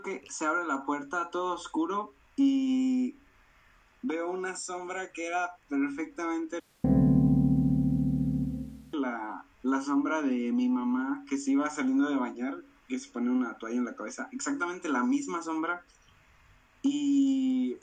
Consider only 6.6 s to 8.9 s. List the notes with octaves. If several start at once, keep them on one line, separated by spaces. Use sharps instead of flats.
C2 D3 F#3 A3 B3 C4